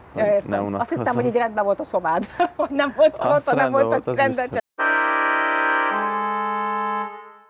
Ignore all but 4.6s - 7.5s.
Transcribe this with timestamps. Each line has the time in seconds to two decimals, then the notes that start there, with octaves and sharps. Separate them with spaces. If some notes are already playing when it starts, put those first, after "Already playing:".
4.79 D4 E4 G4 A#4 C5 D#5
5.91 G#3 A4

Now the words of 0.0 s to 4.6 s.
hogy Ja, ne értem. Azt unatkozzon. hittem, hogy így rendben volt a szobád, hogy nem volt otthon, nem rendben volt, volt, hogy